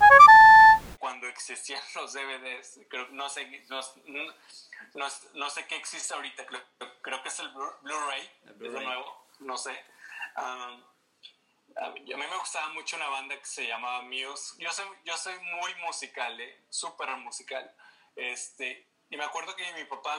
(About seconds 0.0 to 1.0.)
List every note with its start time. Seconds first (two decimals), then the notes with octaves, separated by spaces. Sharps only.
0.01 G#5
0.10 C#5
0.19 D6
0.28 A5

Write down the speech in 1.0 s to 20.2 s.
cuando existían los DVDs. no, sé, no, sé qué existe ahorita. Creo, que es el Blu-ray, Blu nuevo. No sé. Um, a mí me gustaba mucho una banda que se llamaba Muse. Yo soy, yo soy muy musical, ¿eh? súper musical. Este, y me acuerdo que mi papá